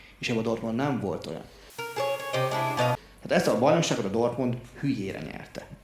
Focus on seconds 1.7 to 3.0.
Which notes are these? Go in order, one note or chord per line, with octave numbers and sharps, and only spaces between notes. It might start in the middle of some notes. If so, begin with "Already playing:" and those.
A#4
G#4 A4 C#5
C#5
C3 G4 C5 D#5
G#3 D4 E4
B2 B3 D#5 F5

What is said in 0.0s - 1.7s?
És ebben a Dortmund nem volt olyan.